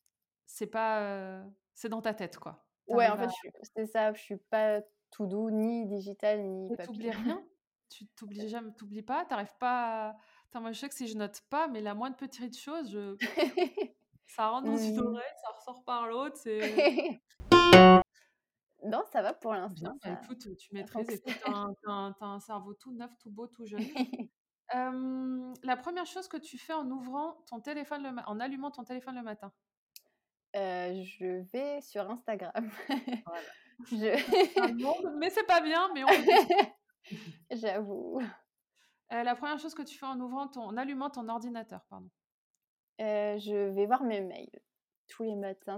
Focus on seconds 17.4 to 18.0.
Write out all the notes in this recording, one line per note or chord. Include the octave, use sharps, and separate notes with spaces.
F4
F#3